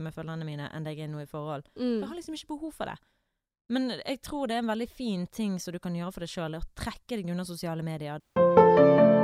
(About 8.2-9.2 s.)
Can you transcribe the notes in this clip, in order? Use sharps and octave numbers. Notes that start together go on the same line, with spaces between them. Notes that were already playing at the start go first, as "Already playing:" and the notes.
F3 C5
F3 A4
C#3 D5
A3 D5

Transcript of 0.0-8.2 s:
med følgerne mine enn det jeg er nå i forhold. Mm. Jeg har liksom ikke behov for det. Men jeg tror det er en veldig fin ting som du kan gjøre for deg sjøl, å trekke deg unna sosiale medier.